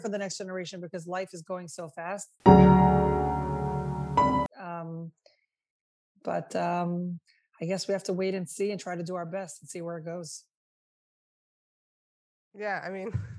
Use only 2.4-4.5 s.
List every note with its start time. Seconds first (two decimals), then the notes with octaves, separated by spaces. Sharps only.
2.46 D2 C#3 F#3 A#5
4.17 B5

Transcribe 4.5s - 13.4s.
Um, but um, I guess we have to wait and see and try to do our best and see where it goes. Yeah, I mean,